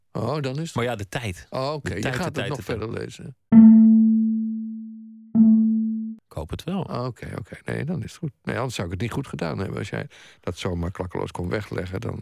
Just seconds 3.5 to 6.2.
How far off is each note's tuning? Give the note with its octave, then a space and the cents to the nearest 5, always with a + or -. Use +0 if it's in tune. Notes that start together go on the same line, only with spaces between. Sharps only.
A3 +15
A3 +10